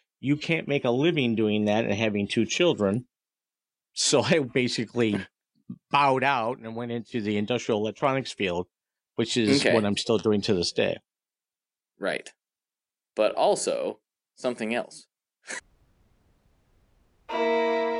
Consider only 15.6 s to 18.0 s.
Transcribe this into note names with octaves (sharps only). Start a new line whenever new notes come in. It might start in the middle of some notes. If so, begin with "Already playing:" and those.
A#3 E4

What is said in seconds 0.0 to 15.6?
you can't make a living doing that and having two children, so I basically bowed out and went into the industrial electronics field, which is Okay. what I'm still doing to this day. Right. But also something else.